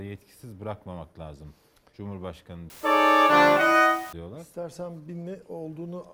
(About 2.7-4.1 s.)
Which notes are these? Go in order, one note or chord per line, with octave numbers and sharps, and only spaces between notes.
D#4 G#4 A4 C#5 D5
D3 F3 G3 A3 D4
E4 D#5 F#5